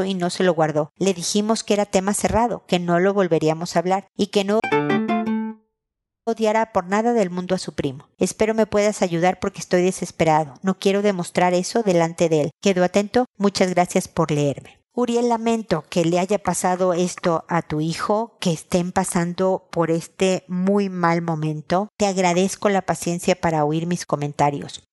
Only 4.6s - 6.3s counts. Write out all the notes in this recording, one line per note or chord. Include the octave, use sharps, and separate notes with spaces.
G5
D3 A4 A5
A3 G4 G5
A3 F4 F5
A3